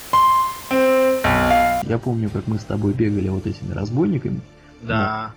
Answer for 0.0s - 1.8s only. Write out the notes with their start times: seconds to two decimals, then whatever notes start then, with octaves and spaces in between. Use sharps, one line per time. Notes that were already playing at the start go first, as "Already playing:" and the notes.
0.13 C6
0.71 C4
1.24 B1
1.50 F5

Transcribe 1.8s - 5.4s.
Я помню, как мы с тобой бегали вот этими разбойниками. Да.